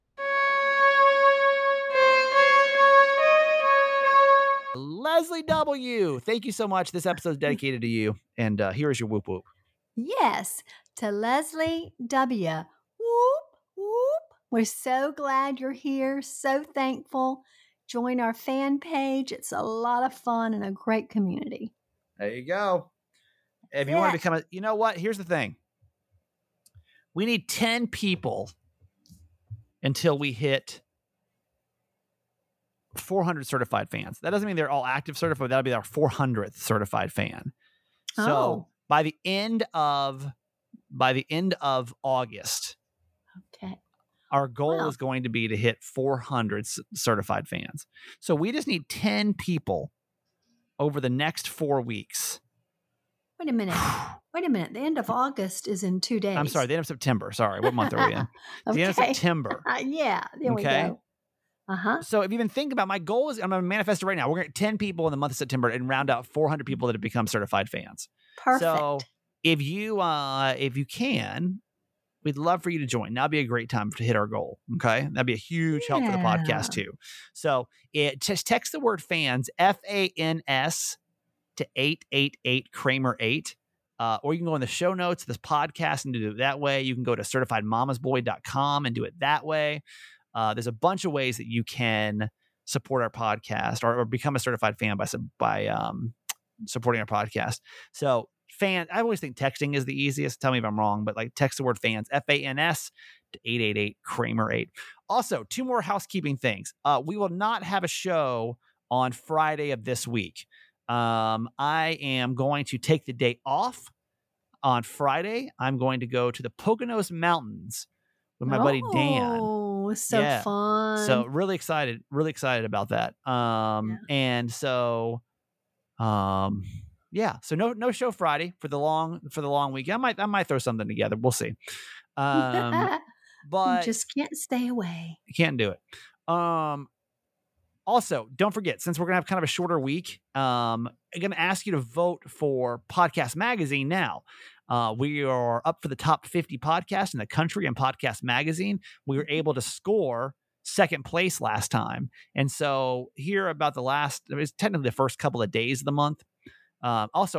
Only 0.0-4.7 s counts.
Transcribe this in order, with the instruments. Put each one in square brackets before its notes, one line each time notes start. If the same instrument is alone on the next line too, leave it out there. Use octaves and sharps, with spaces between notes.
[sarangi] C#5
C5
C#5
C#5
D#5
C#5
C#5